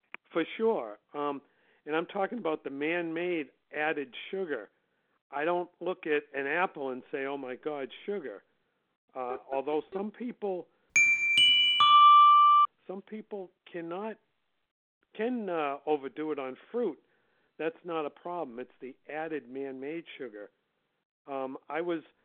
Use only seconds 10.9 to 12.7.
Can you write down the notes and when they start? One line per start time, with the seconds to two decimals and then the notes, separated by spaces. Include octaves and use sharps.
10.96 D7
11.38 F#7
11.80 D6